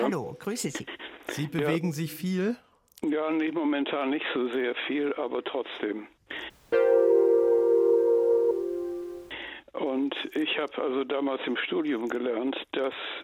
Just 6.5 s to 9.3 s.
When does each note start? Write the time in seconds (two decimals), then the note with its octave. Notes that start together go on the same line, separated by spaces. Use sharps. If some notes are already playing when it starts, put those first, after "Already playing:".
6.72 F4 G4 A#4 C5